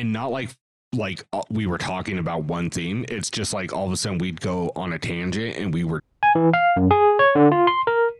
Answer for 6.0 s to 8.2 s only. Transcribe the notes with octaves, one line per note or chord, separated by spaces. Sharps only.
G#5
E3
F5
F#2
G#4
C#5
D3
F4
C6
A#4